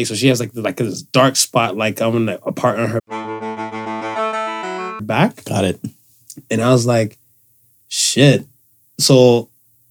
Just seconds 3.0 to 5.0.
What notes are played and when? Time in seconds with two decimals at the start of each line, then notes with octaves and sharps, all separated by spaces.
3.09 A2
3.25 A2
3.39 A2
3.55 A2
3.70 A2
3.85 A2
4.00 A2
4.16 A3
4.31 A3
4.47 E4
4.62 F#3
4.77 A3